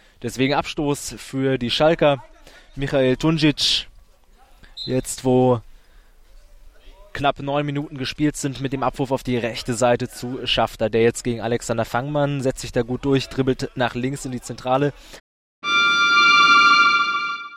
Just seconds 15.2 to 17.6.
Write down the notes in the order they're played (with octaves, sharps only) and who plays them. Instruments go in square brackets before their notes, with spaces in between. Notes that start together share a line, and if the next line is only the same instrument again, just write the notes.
[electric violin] D6 F6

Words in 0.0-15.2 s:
Deswegen Abstoß für die Schalker. Michael Tunjic, jetzt wo knapp neun Minuten gespielt sind, mit dem Abwurf auf die rechte Seite zu Schafter, der jetzt gegen Alexander Fangmann setzt sich da gut durch, dribbelt nach links in die Zentrale,